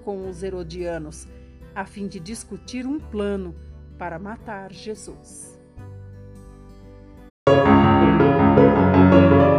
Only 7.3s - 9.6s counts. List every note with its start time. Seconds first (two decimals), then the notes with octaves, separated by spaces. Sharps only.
7.47 C#3 C#5
7.65 C#2
7.84 C#2
8.01 E3
8.20 C#3
8.39 C#2
8.57 C#3 B4
8.76 F#2
8.94 F#2
9.12 E3 C#5
9.31 C#3
9.40 D5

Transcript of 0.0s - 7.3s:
com os herodianos, a fim de discutir um plano para matar Jesus.